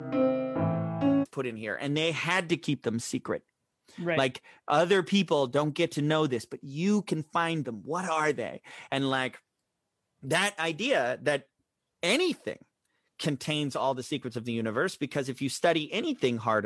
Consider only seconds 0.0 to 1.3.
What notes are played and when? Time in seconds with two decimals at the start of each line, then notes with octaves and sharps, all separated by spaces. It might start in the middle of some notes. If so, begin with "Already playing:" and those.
Already playing: C3 D#3
0.12 C4
0.56 A2 E3
1.01 C#4